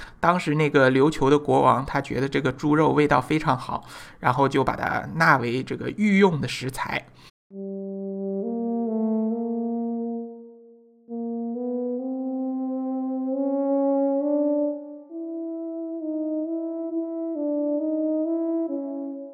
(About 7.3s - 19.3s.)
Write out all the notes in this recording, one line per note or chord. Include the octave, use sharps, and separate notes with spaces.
G3
A#3
A3
A#3
A#3
B3
C4
C#4
D4
E4
D#4
E4
E4
D4
D#4
E4
C#4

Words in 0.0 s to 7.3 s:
当时那个琉球的国王他觉得这个猪肉味道非常好，然后就把它纳为这个御用的食材。